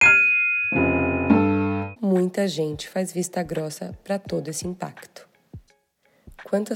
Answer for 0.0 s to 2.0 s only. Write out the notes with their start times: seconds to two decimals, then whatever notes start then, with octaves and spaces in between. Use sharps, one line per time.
0.01 F6 G#6 C7 D#7
0.72 F1 C#3 F3
1.30 G2 A4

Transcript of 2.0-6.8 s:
muita gente faz vista grossa para todo esse impacto. Quanto à